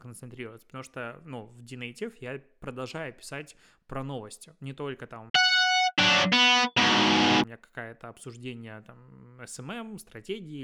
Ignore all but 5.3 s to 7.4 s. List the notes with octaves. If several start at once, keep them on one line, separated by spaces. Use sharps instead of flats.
F#5
F#3 D4
B3
G#2 B2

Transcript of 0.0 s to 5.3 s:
концентрироваться, потому что, ну, в DNative я продолжаю писать про новости. Не только там у